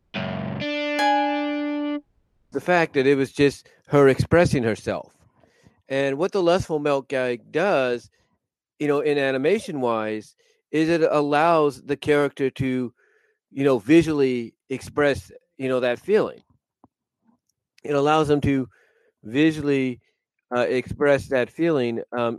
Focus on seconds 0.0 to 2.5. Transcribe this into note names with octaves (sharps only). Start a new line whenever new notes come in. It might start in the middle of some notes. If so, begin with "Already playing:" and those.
C#2 F#2
D4
G#5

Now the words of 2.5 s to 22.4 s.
the fact that it was just her expressing herself. And what the lustful melt gag does, you know, in animation wise, is it allows the character to you know, visually express, you know, that feeling. it allows them to visually uh, express that feeling, um,